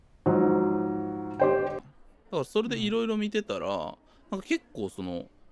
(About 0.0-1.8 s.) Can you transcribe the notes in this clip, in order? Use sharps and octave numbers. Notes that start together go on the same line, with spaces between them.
G#2 F3 F#3
G4 C5 G5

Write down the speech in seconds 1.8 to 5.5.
だからそれでいろいろ見てたら、なんか結構その